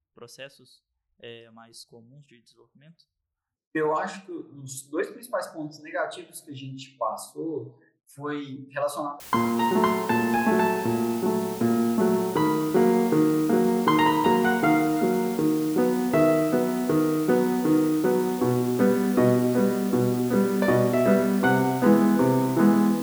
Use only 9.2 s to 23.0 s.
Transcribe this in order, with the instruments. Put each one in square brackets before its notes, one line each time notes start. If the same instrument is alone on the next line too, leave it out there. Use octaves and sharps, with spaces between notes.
[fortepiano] A#2 C6
A#5
F#3 A3
C6
A#2 A5
G#5
F#3 A3
A5
A#2
F#3 A3
A#2
F#3 A3
D#3 B5
F#3 A#3
D#3
F#3 A#3
D#3 C6
A#5
B5
F#3 A#3 A#5
F#5
D#3 F5
F#3 A#3
D#3
F#3 B3
D#3 E5
F#3 B3
D#3
F#3 B3
D#3
F#3 B3
B2
G3 B3
B2 D#5
G3 B3
B2
G3 B3
D5
B2 D#5
E5
G3 B3
C3 F#5
E3 G#3 B3
C3
E3 G#3 B3